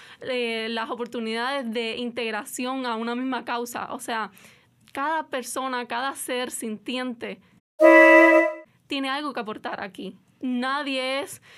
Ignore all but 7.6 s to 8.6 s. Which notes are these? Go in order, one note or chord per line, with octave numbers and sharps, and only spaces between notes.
E4 C#5 D#5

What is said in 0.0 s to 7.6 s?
eh, las oportunidades de integración a una misma causa. O sea, cada persona, cada ser sintiente